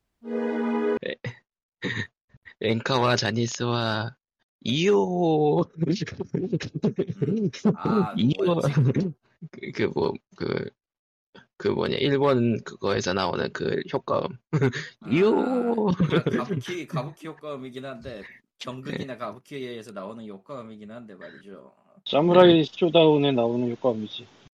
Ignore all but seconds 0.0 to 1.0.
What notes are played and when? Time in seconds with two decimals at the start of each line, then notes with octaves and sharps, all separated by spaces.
0.21 A#3 D#4 G#4 B4